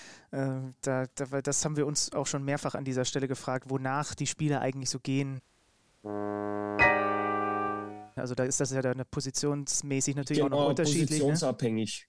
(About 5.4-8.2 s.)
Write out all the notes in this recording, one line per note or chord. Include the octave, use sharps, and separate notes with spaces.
G#2
G4 D5 F#5 A#5 A#6 B6 D#7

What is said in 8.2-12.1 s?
Also da ist das ja dann positionsmäßig natürlich genau, auch noch unterschiedlich. Ne? Positionsabhängig.